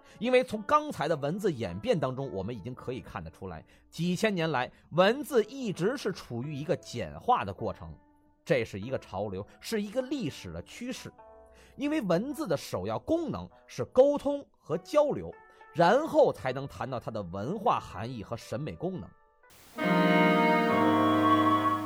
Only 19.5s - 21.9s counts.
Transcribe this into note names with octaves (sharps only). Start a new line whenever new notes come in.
F3 G3 A#3 D4 D#4
G#2 C3 C#6